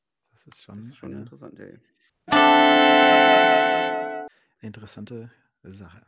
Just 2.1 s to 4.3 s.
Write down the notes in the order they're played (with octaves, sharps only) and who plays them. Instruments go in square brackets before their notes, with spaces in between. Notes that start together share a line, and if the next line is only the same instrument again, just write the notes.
[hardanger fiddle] C4 A4 [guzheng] D4 [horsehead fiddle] E5 F#5